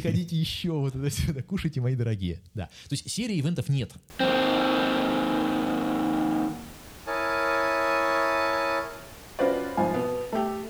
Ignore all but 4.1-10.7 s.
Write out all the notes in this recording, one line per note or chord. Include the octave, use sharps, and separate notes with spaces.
D#2 C4
E4 A#4 C#5 G#5 A5 D#6
C#4 F4 F#4 B4 C5 D5
G#1 F3 F4 G#5
B2 B3
A3 G4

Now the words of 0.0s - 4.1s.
Приходите еще, вот это сюда, кушайте, мои дорогие. Да. То есть серии ивентов нет,